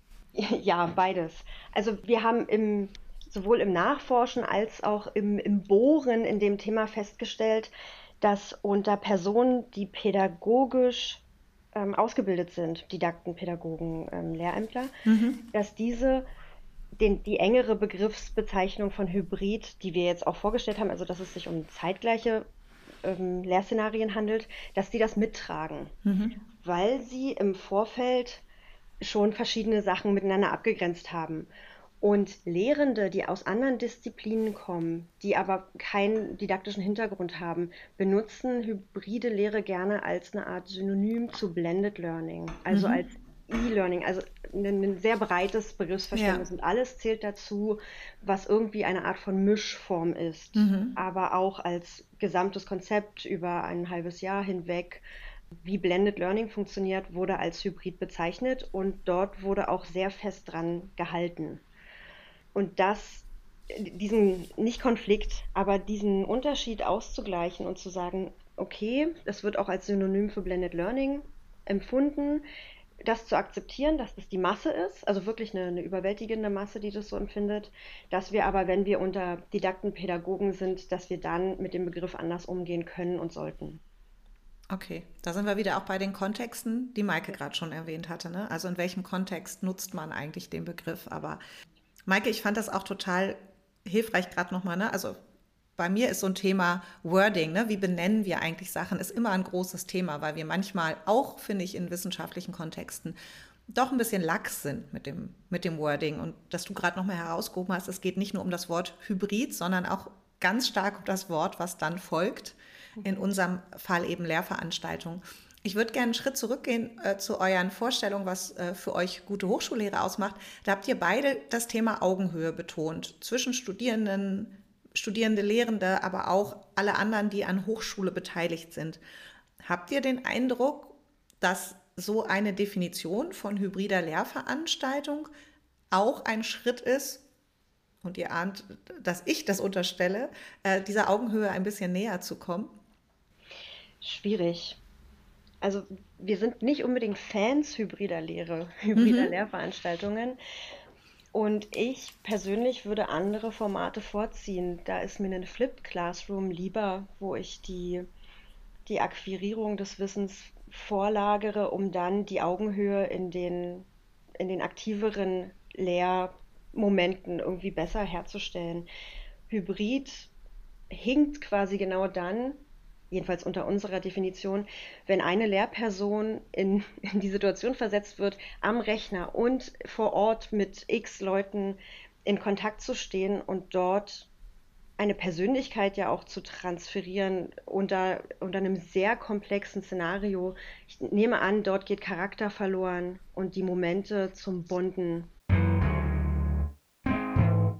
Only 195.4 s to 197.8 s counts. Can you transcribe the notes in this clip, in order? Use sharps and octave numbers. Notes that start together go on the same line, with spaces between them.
F#2 E3
D2 C#3 F#3 G#3
G#3 C4
G#2 E3